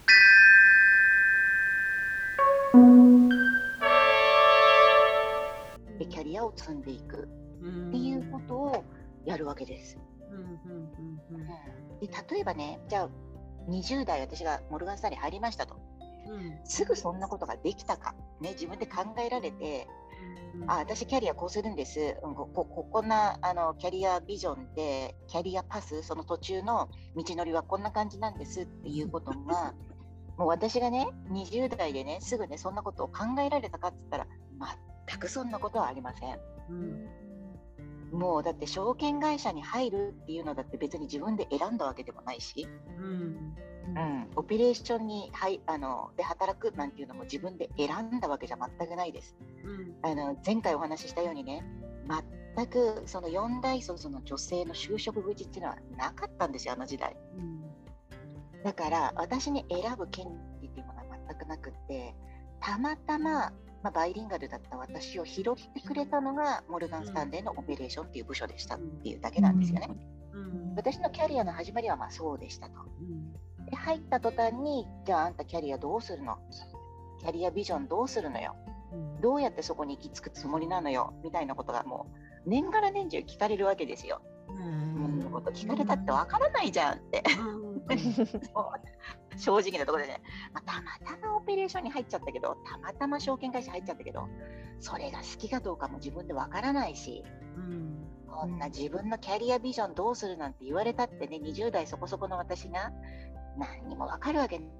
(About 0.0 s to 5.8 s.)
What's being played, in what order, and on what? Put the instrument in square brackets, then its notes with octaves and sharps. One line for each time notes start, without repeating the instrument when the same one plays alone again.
[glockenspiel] G6 A6 B6 D#7
[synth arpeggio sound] C#5
B3
G6
[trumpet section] A4 C#5 D5 E5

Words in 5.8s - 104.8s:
でキャリアを積んでいくっていうことをやるわけです。で例えばねじゃあ 20代私がモルガン・スタンレー入りましたと うん。すぐそんなことができたか、ね、自分で考えられてあ私キャリアこうするんです、うん、こここんなあのキャリアビジョンでキャリアパスその途中の道のりはこんな感じなんですっていうことが もう私がね20代でねすぐねそんなことを考えられたかって言ったら 全くそんなことはありません。うんもうだって証券会社に入るっていうのだって別に自分で選んだわけでもないし、うん。うん、オペレーションに、はい、あので働くなんていうのも自分で選んだわけじゃ全くないです。うん。あの前回お話ししたようにね 全くその4大卒の女性の就職口っていうのはなかったんですよあの時代。うん。だから私に選ぶ権利っていうものは全くなくってたまたま、まあ、バイリンガルだった私を拾ってくれたのがモルガン・スタンレーのオペレーションっていう部署でしたっていうだけなんですよね。うん。私のキャリアの始まりはまあそうでしたと。うん。で入った途端にじゃああんたキャリアどうするの？キャリアビジョンどうするのよ？うん。どうやってそこに行き着くつもりなのよ？みたいなことがもう年がら年中聞かれるわけですよ。そん。なこと聞かれたってわからないじゃんって。正直なところでね、まあ、たまたまオペレーションに入っちゃったけど、たまたま証券会社入っちゃったけど、それが好きかどうかも自分でわからないし、うん こんな自分のキャリアビジョンどうするなんて言われたってね、20代そこそこの私が 何にもわかるわけ